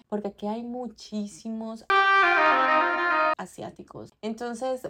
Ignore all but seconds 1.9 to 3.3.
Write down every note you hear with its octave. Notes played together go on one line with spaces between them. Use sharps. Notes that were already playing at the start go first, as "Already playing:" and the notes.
Already playing: G4
F4
D#4
C4
D#4
F4
F4
D#4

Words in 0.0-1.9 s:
porque aquí hay muchísimos